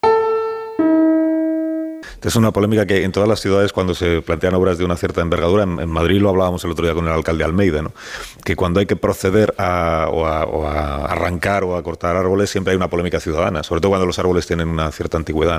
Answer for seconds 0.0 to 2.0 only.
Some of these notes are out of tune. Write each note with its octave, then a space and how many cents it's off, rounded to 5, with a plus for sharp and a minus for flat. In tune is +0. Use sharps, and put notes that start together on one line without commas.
A4 +15
D#4 +45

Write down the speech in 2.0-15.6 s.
es una polémica que en todas las ciudades, cuando se plantean obras de una cierta envergadura, en, Madrid lo hablábamos el otro día con el alcalde Almeida, ¿no? que cuando hay que proceder a, o a, arrancar o a cortar árboles, siempre hay una polémica ciudadana, sobre todo cuando los árboles tienen una cierta antigüedad.